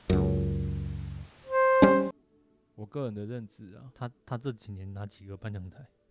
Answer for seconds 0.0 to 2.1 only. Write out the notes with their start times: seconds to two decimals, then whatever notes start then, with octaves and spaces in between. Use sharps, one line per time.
0.10 C#2 F#2
1.46 C5
1.82 G3 C#4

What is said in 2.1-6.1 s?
我个人的认知啊，他他这几年拿几个颁奖台？